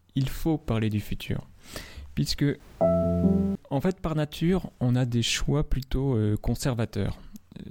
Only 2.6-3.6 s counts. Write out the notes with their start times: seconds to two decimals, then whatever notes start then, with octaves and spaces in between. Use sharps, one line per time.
2.81 F2 E5
3.02 F2
3.23 G3